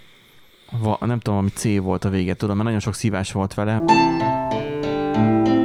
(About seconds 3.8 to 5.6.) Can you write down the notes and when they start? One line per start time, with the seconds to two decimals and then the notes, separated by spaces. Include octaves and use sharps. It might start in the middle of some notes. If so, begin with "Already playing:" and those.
Already playing: E3
3.88 C3 A5
4.20 C3
4.51 D3
4.83 G3
5.14 A2
5.46 C4